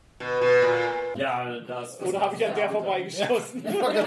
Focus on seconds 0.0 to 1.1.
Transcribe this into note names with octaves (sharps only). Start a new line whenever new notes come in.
B2
B2
A#2